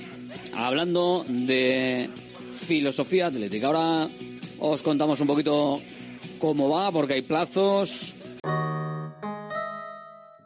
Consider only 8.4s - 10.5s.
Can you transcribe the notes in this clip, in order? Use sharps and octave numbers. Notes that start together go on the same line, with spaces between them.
D#2 F#4 D#5
G#3
D#5 E5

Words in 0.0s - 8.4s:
hablando de filosofía atlética. Ahora os contamos un poquito cómo va, porque hay plazos,